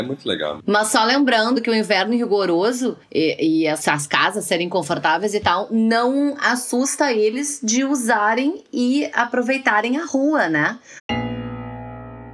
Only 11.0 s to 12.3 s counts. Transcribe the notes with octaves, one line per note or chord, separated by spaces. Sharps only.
A#1 B3 G#5 B6 C7 F7